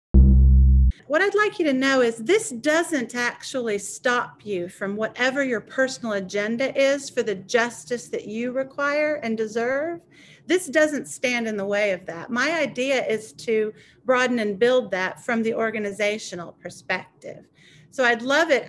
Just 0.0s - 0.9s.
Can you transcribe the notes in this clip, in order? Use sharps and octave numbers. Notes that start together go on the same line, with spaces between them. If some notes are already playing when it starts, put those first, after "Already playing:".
C2